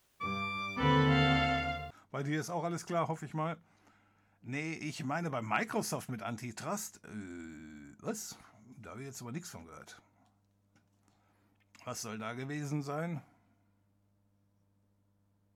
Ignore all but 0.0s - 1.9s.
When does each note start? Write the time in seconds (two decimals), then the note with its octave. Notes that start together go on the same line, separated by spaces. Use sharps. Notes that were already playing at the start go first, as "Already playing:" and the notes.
0.21 G2 D6
0.78 D#2 D3 C4 A4 B4
1.09 F5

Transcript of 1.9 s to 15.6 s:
Bei dir ist auch alles klar, hoffe ich mal. Nee, ich meine bei Microsoft mit Antitrust. Äh, was? Da habe ich jetzt aber nichts von gehört. Was soll da gewesen sein?